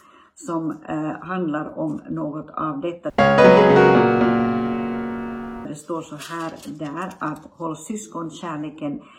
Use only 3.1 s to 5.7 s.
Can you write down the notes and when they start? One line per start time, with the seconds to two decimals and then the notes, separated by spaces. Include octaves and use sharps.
3.18 C#2 C#5 F5
3.38 B4 D#5
3.44 F#3
3.57 G#4 B4
3.69 C#3
3.76 F#4 A#4
3.95 A#2
4.21 A#2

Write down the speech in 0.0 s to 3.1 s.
som uh, handlar om något av detta.